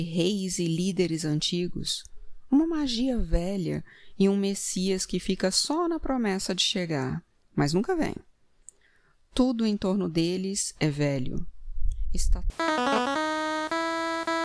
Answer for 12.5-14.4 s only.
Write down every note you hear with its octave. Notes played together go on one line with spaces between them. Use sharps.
E4
D#4
B3
C#4
A3
B3
C#4
D#4
E4
E4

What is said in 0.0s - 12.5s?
reis e líderes antigos, uma magia velha e um Messias que fica só na promessa de chegar, mas nunca vem. Tudo em torno deles é velho. Está